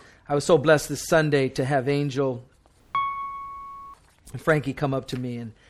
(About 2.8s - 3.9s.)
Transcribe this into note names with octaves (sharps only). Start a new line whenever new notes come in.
C#6